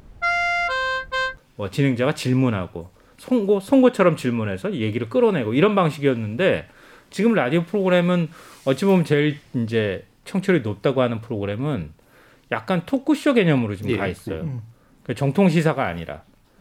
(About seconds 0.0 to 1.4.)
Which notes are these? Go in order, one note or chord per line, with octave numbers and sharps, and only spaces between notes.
F5
C5
C5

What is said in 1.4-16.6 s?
어, 진행자가 질문하고 송고 송고처럼 질문해서 얘기를 끌어내고 이런 방식이었는데 지금 라디오 프로그램은 어찌 보면 제일 이제 청취율이 높다고 하는 프로그램은 약간 토크쇼 개념으로 지금 예. 가 있어요. 음. 그 정통 시사가 아니라.